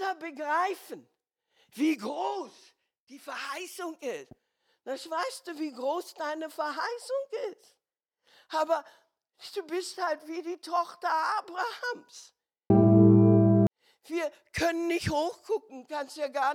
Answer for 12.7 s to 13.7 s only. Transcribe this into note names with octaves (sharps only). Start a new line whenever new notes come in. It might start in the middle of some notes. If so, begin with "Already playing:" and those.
Already playing: A2 G3 E4 G4
A3
G3